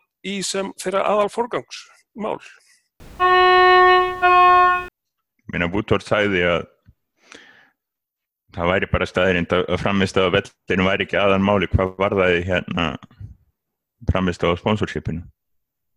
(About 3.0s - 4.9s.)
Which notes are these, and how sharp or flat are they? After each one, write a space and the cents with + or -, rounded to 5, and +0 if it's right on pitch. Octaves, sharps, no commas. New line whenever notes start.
F#4 -20
F#4 -45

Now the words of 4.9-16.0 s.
Minna Bútvort sæði að það væri bara staðirind að framist að vellinu væri ekki aðan máli hvað var það hérna framist á sponsorshipinu